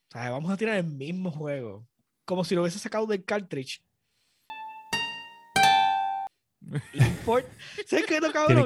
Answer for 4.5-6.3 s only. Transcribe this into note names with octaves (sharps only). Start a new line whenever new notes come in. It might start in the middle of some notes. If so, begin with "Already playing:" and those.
Already playing: A5
A#5
G5
A5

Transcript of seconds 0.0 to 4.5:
O sea, vamos a tirar el mismo juego. Como si lo hubiese sacado del cartridge.